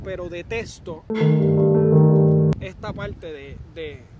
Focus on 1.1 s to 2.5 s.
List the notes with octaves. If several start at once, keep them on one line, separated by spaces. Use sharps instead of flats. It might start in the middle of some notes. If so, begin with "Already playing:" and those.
Already playing: A3
D#3
G2
G2
A3
D#3
G2